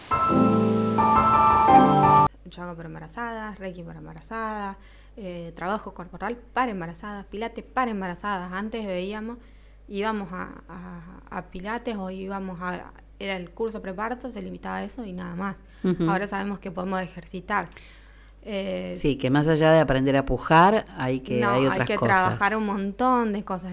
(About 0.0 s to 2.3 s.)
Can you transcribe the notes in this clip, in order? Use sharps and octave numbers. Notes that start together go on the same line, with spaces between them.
C6 E6
A2 E3 G3 C4
A5 D6
C6 E6
A5 D6
A5 D6
D3 G3 C4 G5 C6
A5 D6